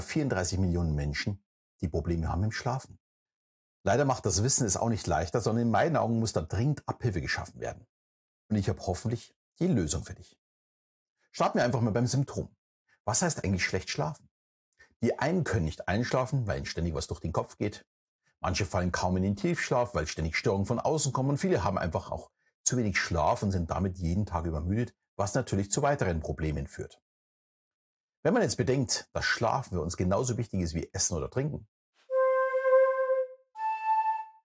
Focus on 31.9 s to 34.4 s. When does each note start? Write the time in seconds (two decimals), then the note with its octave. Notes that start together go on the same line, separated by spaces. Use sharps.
32.11 C5
33.56 A5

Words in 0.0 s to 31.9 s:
34 Millionen Menschen, die Probleme haben im Schlafen. Leider macht das Wissen es auch nicht leichter, sondern in meinen Augen muss da dringend Abhilfe geschaffen werden. Und ich habe hoffentlich die Lösung für dich. Starten wir einfach mal beim Symptom. Was heißt eigentlich schlecht schlafen? Die einen können nicht einschlafen, weil ihnen ständig was durch den Kopf geht. Manche fallen kaum in den Tiefschlaf, weil ständig Störungen von außen kommen und viele haben einfach auch zu wenig Schlaf und sind damit jeden Tag übermüdet, was natürlich zu weiteren Problemen führt. Wenn man jetzt bedenkt, dass Schlafen für uns genauso wichtig ist wie Essen oder Trinken,